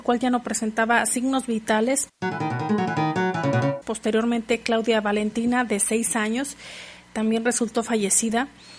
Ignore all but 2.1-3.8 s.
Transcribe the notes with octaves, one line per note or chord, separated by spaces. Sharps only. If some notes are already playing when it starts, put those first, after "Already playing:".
F#3
E3
D#3
B2
D#3
G#3
F#3
E3
D#3
F#3
E3
C#3
B2
C#3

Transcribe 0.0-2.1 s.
cual ya no presentaba signos vitales.